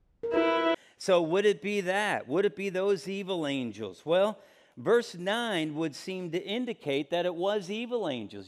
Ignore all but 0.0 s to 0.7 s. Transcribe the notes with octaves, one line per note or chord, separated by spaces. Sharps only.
A#4
E4 B4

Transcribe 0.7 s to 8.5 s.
So, would it be that? Would it be those evil angels? Well, verse 9 would seem to indicate that it was evil angels.